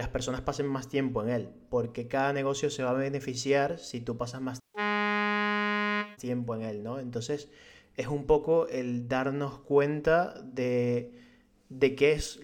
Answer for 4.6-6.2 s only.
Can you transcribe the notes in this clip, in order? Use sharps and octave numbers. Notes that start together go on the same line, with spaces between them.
G#3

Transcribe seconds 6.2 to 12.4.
tiempo en él, ¿no? Entonces, es un poco el darnos cuenta de, de qué es